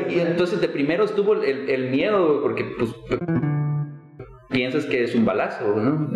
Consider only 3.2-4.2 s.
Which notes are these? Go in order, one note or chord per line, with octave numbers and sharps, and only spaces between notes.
F3
E3
B2
D3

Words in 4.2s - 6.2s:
piensas que es un balazo, ¿no?